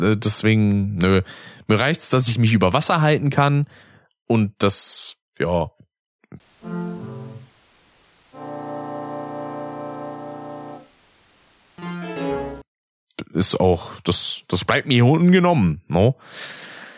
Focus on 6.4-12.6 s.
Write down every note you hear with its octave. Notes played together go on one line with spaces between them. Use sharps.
F3 A3
A2 C3
A#2 D3 C4
F3 F4
E4 A4
E3 C#4 G#4
B1 C#3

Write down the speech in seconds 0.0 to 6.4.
Äh, deswegen, nö, mir reicht's, dass ich mich über Wasser halten kann und das, ja,